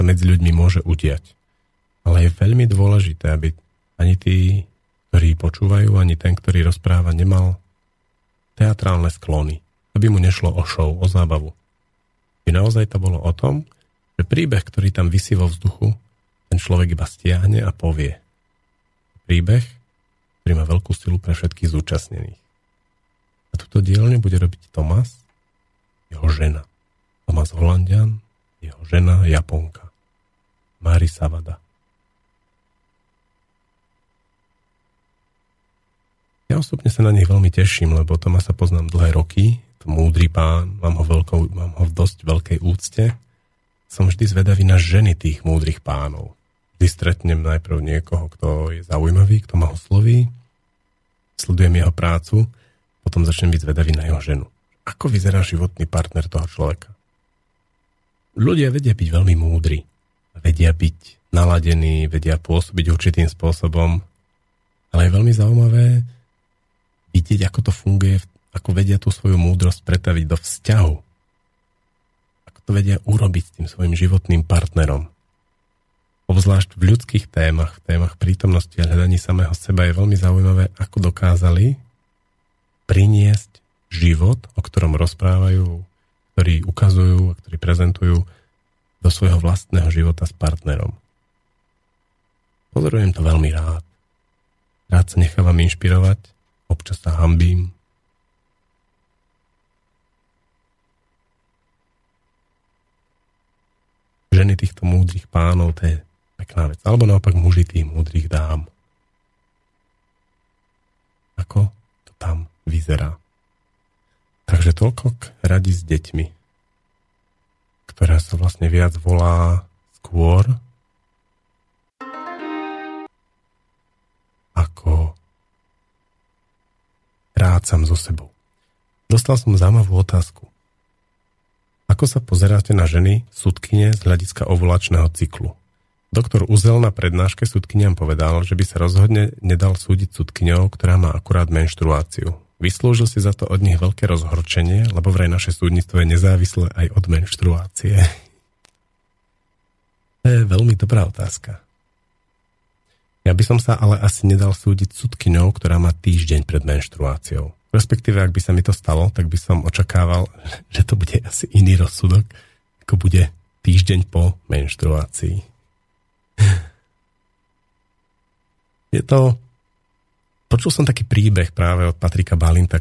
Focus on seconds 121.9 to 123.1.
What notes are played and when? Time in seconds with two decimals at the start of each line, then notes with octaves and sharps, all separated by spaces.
122.01 C4
122.13 D#4
122.26 F4
122.39 D#4 G4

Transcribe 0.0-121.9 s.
medzi ľuďmi môže udiať. Ale je veľmi dôležité, aby ani tí, ktorí počúvajú, ani ten, ktorý rozpráva, nemal teatrálne sklony, aby mu nešlo o show, o zábavu. By naozaj to bolo o tom, že príbeh, ktorý tam vysí vo vzduchu, ten človek iba stiahne a povie. Príbeh, ktorý má veľkú silu pre všetkých zúčastnených. A túto dielňu bude robiť Tomas, jeho žena. Tomas Holandian, jeho žena Japonka. Mari Savada. Ja osobne sa na nich veľmi teším, lebo Tomasa poznám dlhé roky, to múdry pán, mám ho, veľkou, mám ho v dosť veľkej úcte. Som vždy zvedavý na ženy tých múdrych pánov. Vždy stretnem najprv niekoho, kto je zaujímavý, kto ma osloví, sledujem jeho prácu, potom začnem byť zvedavý na jeho ženu. Ako vyzerá životný partner toho človeka? Ľudia vedia byť veľmi múdri, vedia byť naladení, vedia pôsobiť určitým spôsobom, ale je veľmi zaujímavé vidieť, ako to funguje, ako vedia tú svoju múdrosť pretaviť do vzťahu. Ako to vedia urobiť s tým svojim životným partnerom obzvlášť v ľudských témach, v témach prítomnosti a hľadaní samého seba je veľmi zaujímavé, ako dokázali priniesť život, o ktorom rozprávajú, ktorý ukazujú, ktorý prezentujú do svojho vlastného života s partnerom. Pozorujem to veľmi rád. Rád sa nechávam inšpirovať, občas sa hambím. Ženy týchto múdrych pánov, to je pekná vec. Alebo naopak muži tých múdrych dám. Ako to tam vyzerá. Takže toľko k radi s deťmi, ktorá sa vlastne viac volá skôr